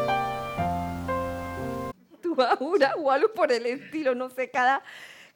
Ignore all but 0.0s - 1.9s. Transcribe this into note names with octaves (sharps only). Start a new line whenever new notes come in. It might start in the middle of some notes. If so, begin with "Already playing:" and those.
Already playing: C3 A#3 D5 D6
G5
F2 F3 C4 F5
C5
C3 A#3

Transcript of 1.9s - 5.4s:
tu aura o algo por el estilo, no sé, cada...